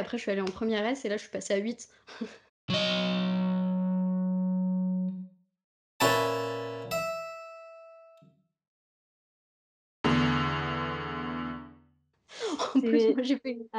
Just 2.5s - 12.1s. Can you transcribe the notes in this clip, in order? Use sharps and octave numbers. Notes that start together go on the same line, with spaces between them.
F#3 D#5
A#2 C#4 B4 C#5 E5 A5
E5
E2 D3 A3 B3